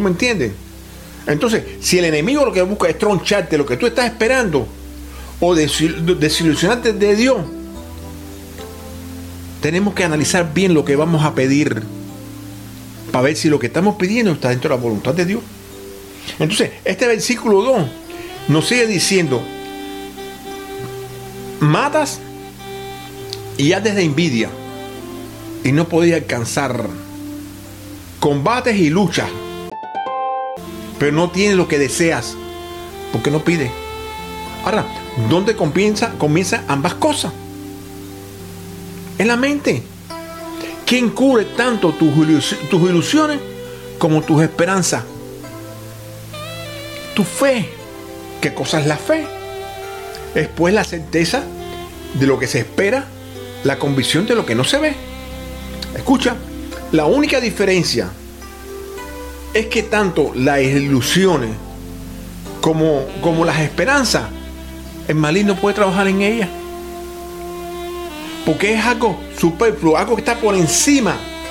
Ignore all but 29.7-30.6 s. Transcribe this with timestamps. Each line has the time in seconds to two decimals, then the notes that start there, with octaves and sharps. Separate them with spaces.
29.72 A5
29.83 F#5
29.95 G5
30.06 C5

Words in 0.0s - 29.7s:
me entiendes? Entonces, si el enemigo lo que busca es troncharte lo que tú estás esperando o desilusionarte de Dios, tenemos que analizar bien lo que vamos a pedir para ver si lo que estamos pidiendo está dentro de la voluntad de Dios. Entonces, este versículo 2 nos sigue diciendo, matas y haces de envidia y no podía alcanzar. Combates y luchas,